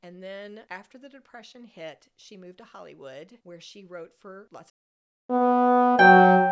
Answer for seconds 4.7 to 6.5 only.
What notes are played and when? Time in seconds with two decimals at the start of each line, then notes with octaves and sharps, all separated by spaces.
5.30 B3
5.99 F#3 G5